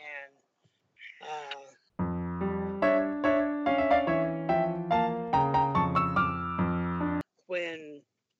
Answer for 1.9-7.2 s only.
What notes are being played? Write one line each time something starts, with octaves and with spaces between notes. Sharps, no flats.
F2
G3
D4 C#5 E5
D4 C#5 E5
C#4 F5
E5
D5 F5
E3 C#5 E5
F3 E5 G5
A#3 F5 A5
C#3 G5 A#5
G5 A#5
F2 A5 C#6
C#6 E6
F2 D6 F6
F2
D4